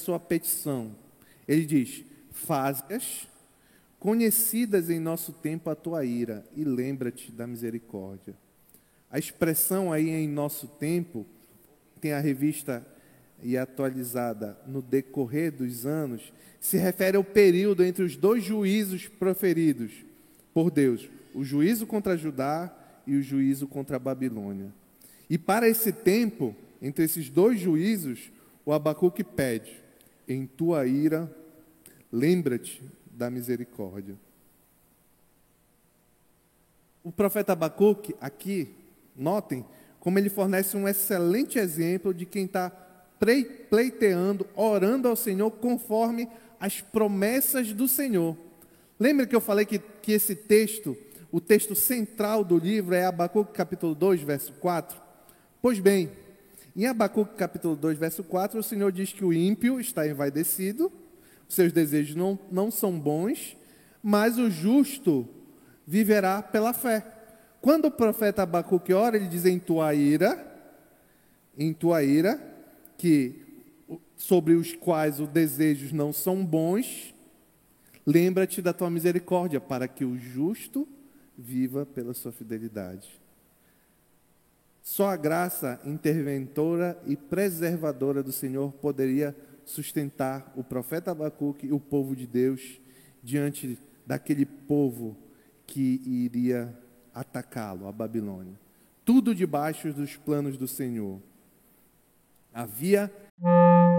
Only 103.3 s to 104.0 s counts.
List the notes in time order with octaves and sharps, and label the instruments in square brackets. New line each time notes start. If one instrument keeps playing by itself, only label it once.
[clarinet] F3